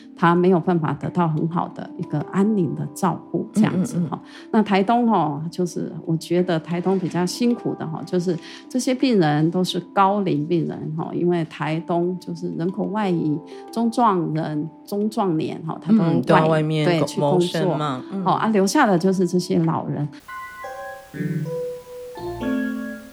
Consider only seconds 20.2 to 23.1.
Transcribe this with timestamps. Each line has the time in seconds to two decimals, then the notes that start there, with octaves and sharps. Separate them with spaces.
20.28 C6 F#6 B6
20.63 C5 C#5 G5 G#6
21.14 D3 E3 F#3
21.45 B4
22.15 A#1 F4 A5
22.40 A3 C4 D5 C#6 F6 G#6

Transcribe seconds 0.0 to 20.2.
他没有办法得到很好的一个安宁的照顾，这样子哈。那台东哈，就是我觉得台东比较辛苦的哈，就是这些病人都是高龄病人哈，因为台东就是人口外移，中壮人、中壮年哈，他都外、嗯、外面对去工作嘛，好、嗯、啊，留下的就是这些老人。